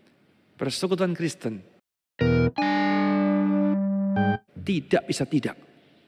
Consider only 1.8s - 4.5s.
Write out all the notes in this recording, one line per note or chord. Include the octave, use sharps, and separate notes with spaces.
E2 B2 A#4
G3 D4 G#5
G#2 G5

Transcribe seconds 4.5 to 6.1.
tidak bisa tidak.